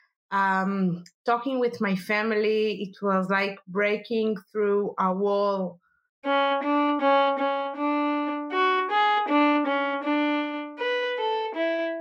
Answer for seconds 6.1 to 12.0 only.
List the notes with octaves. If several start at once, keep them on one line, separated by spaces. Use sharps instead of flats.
C#4
D4
C#4
C#4
D4
F#4
G#4
D4
C#4
D4
B4
A4
E4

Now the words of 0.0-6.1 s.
um, talking with my family. It was like breaking through a wall